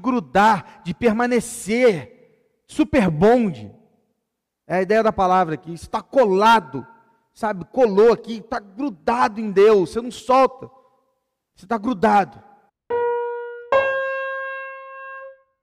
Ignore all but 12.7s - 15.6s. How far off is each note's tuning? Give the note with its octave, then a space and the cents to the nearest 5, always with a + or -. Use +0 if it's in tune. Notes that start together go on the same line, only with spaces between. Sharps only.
A#4 +40
C5 +40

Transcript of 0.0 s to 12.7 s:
grudar, de permanecer super bonde. É a ideia da palavra aqui. Está colado, sabe? Colou aqui, está grudado em Deus. Você não solta. Você está grudado.